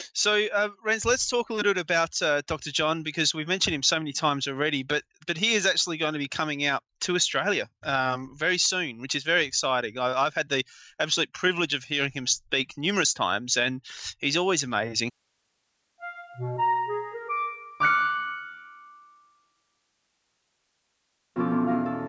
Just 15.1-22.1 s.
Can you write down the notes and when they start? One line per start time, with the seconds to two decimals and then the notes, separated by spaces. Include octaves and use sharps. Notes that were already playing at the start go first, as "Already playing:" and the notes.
16.01 F5
16.37 B2
16.59 A#5
16.87 G#4
17.14 A#4
17.29 D6
17.80 D6 F6 F#6 C#7
21.36 F2 B2 F3 C#4 A4 D6
21.51 E2
21.67 E2 D#4 F5
21.86 A4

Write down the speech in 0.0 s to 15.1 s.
So, uh, Renz, let's talk a little bit about uh, Dr. John because we've mentioned him so many times already. But but he is actually going to be coming out to Australia um, very soon, which is very exciting. I, have had the absolute privilege of hearing him speak numerous times, and he's always amazing.